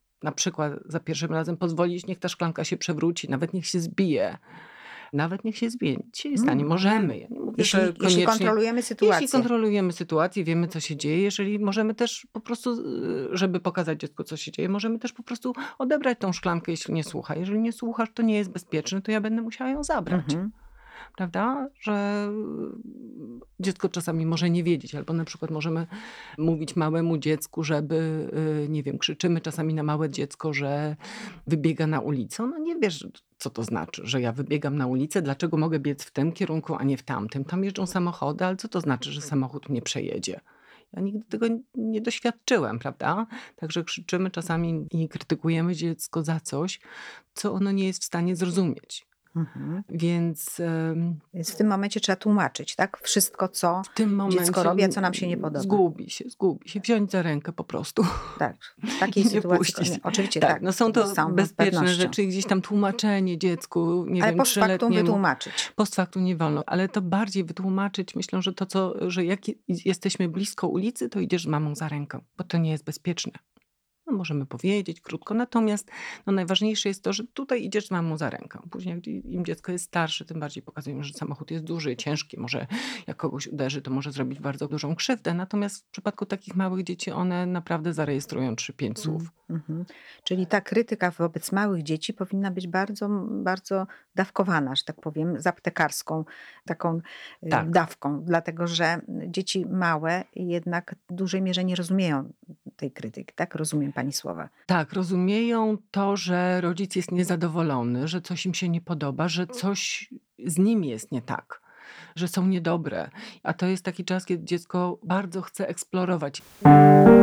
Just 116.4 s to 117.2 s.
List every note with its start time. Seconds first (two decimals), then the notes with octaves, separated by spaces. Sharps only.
116.64 D3 G3
117.06 A#3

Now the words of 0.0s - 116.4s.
na przykład za pierwszym razem pozwolić, niech ta szklanka się przewróci, nawet niech się zbije. Nawet niech się zbije. Się nie stanie. Możemy. Ja nie mówię, jeśli, że jeśli kontrolujemy sytuację. Jeśli kontrolujemy sytuację, wiemy, co się dzieje. Jeżeli możemy też po prostu, e, żeby pokazać dziecku, co się dzieje, możemy też po prostu odebrać tą szklankę, jeśli nie słucha. Jeżeli nie słuchasz, to nie jest bezpieczne, to ja będę musiała ją zabrać. -hmm. Prawda? Że dziecko czasami może nie wiedzieć, albo na przykład możemy mówić małemu dziecku, żeby, y, nie wiem, krzyczymy czasami na małe dziecko, że wybiega na ulicę. No nie wiesz, co to znaczy, że ja wybiegam na ulicę, dlaczego mogę biec w tym kierunku, a nie w tamtym. Tam jeżdżą samochody, ale co to znaczy, że samochód mnie przejedzie? Ja nigdy tego nie doświadczyłem, prawda? Także krzyczymy czasami i krytykujemy dziecko za coś, co ono nie jest w stanie zrozumieć. Mhm. Więc, Więc w tym momencie trzeba tłumaczyć, tak? Wszystko, co w tym momencie dziecko robi, a co nam się nie podoba. Zgubi się, zgubi się. Wziąć za rękę po prostu. Tak, w takiej sytuacji. Nie, oczywiście tak. tak. No są to bezpieczne rzeczy, gdzieś tam tłumaczenie dziecku, nie ale wiem, post factum wytłumaczyć. Post factum nie wolno, ale to bardziej wytłumaczyć, myślę, że to, co, że jak jesteśmy blisko ulicy, to idziesz z mamą za rękę, bo to nie jest bezpieczne. No, możemy powiedzieć krótko, natomiast no, najważniejsze jest to, że tutaj idziesz z mamą za rękę. Później, im dziecko jest starsze, tym bardziej pokazujemy, że samochód jest duży, ciężki, może jak kogoś uderzy, to może zrobić bardzo dużą krzywdę. Natomiast w przypadku takich małych dzieci one naprawdę zarejestrują 3-5 słów. Mm -hmm. Czyli ta krytyka wobec małych dzieci powinna być bardzo, bardzo dawkowana, że tak powiem, z aptekarską taką y, tak. dawką, dlatego że dzieci małe jednak w dużej mierze nie rozumieją tej krytyki, tak? Rozumiem pani słowa. Tak, rozumieją to, że rodzic jest niezadowolony, że coś im się nie podoba, że coś z nim jest nie tak że są niedobre. A to jest taki czas, kiedy dziecko bardzo chce eksplorować.